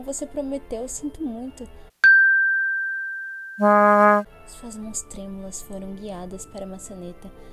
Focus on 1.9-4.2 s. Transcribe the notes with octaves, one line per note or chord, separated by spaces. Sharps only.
G6
G#3